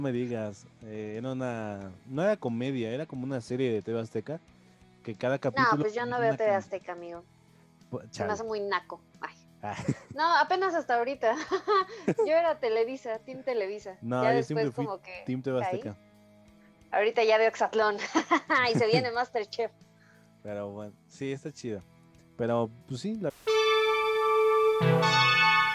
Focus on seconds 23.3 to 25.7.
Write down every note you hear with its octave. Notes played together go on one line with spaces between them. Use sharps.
A4 D6
C3 E3
A5 C#6 D#6 F#6 A6 C#7